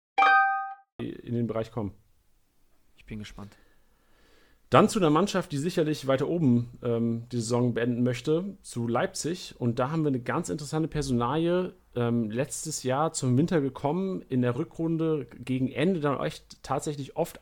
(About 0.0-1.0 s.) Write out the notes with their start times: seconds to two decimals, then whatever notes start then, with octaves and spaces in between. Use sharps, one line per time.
0.18 G5
0.22 D#6
0.26 G6